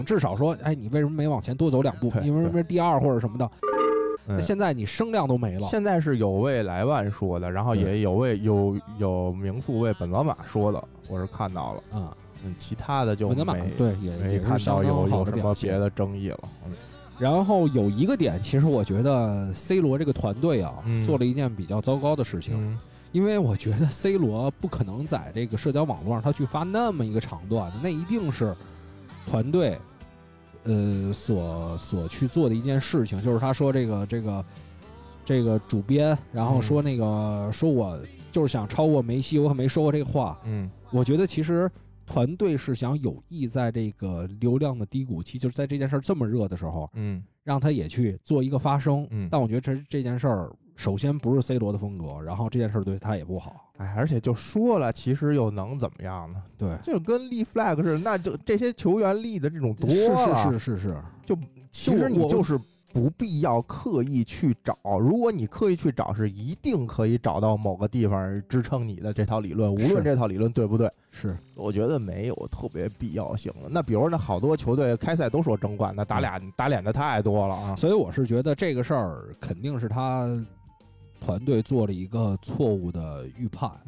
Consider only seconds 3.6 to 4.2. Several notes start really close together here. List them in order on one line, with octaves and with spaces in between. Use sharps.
G#4 C5 D#4 A4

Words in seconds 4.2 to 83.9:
那现在你声量都没了。现在是有为莱万说的，然后也有为有有名宿为本泽马说的，我是看到了啊，嗯，其他的就没对也没看到有有什么别的争议了，嗯。然后有一个点，其实我觉得 C 罗这个团队啊，做了一件比较糟糕的事情，因为我觉得 C 罗不可能在这个社交网络上他去发那么一个长段的，那一定是 团队呃所所去做的一件事情，就是他说这个这个这个主编，然后说那个说我就是想超过梅西，我可没说过这个话，嗯，我觉得其实。团队是想有意在这个流量的低谷期，就是在这件事儿这么热的时候，嗯，让他也去做一个发声。嗯，但我觉得这这件事儿，首先不是 C 罗的风格，然后这件事儿对他也不好。哎，而且就说了，其实又能怎么样呢？对，就跟立 flag 似的，那就这些球员立的这种多了，是是是是，就 其实你就是。不必要刻意去找，如果你刻意去找，是一定可以找到某个地方支撑你的这套理论，无论这套理论对不对。是，我觉得没有特别必要性的。那比如那好多球队开赛都说争冠，那打脸打脸的太多了啊。所以我是觉得这个事儿肯定是他团队做了一个错误的预判，